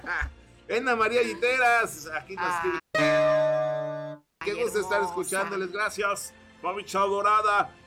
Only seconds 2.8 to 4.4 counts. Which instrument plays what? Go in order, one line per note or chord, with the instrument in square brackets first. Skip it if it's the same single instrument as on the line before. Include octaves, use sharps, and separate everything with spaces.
[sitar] D3 D#5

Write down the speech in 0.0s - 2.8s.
Ena María Guiteras, aquí nos escribe.